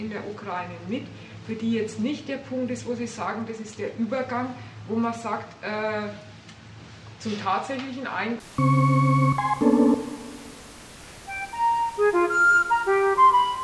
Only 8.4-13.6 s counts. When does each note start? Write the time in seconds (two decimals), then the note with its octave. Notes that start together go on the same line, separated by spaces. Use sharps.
8.58 C#3 C4 C#6
9.38 G#5 C6
9.61 A#3 B3 C#4 D4 A4
11.27 G5
11.52 A#5
11.96 G#4
12.12 F4
12.30 F6
12.69 A#5
12.86 G4
13.16 C6
13.32 B5